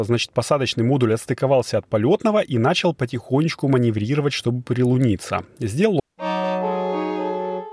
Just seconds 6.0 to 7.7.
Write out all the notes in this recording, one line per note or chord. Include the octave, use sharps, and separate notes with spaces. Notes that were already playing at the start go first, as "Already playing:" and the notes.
F#3 D#4 C#5 A5 D6
G#3 G#4 A4
D#4 C#5
A4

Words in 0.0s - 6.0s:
значит, посадочный модуль отстыковался от полетного и начал потихонечку маневрировать, чтобы прилуниться. Сделал